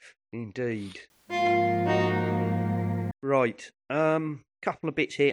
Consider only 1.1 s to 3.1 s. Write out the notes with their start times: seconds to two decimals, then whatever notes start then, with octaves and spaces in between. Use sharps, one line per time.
1.31 G#2 F3 A#3 F4
1.85 D#4 F#4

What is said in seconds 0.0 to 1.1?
indeed.